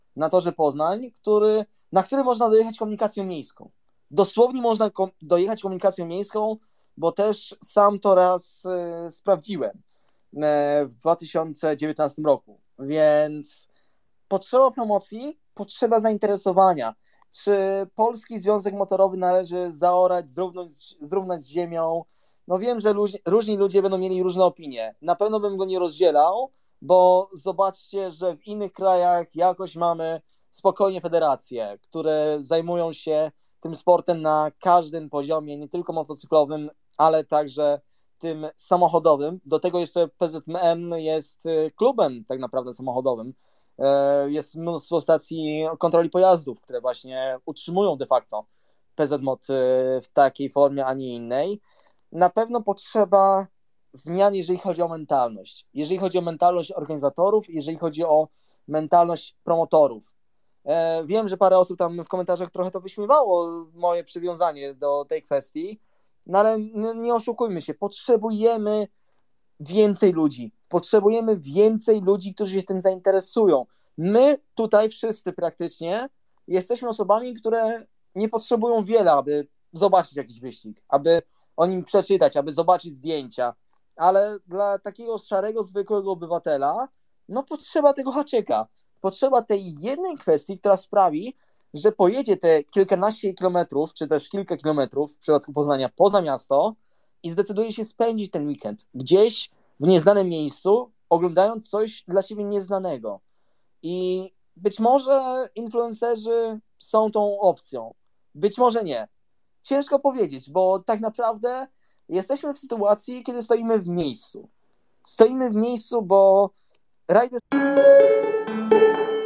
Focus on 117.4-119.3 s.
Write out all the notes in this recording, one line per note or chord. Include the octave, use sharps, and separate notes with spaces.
C#4
C#5
A4
A4
A3
A4
A4